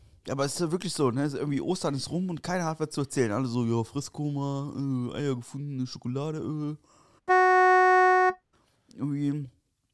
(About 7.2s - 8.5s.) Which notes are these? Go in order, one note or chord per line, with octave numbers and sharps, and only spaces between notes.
F#4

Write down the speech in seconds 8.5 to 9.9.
Irgendwie.